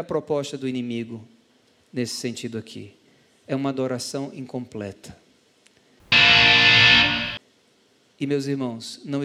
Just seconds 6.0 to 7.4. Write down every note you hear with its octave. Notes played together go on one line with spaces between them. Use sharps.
A#3 D4